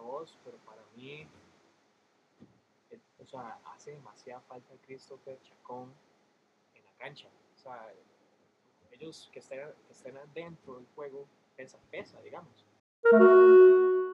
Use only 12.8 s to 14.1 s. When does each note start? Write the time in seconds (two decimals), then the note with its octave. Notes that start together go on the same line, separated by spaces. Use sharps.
13.05 A#4
13.12 A3
13.20 F#4